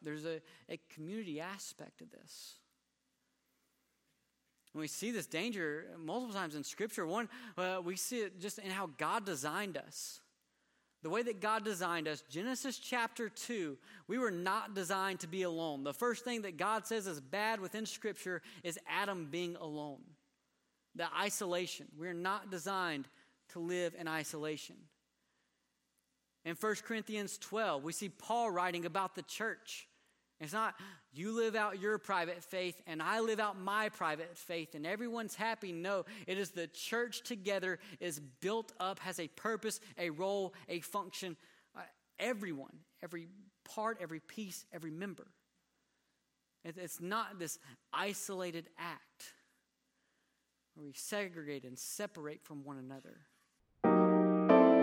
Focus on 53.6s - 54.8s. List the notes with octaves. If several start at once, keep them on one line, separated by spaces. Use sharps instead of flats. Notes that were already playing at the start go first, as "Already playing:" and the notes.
F#3 A#3 D#4 G4
C4 E4 A4 D5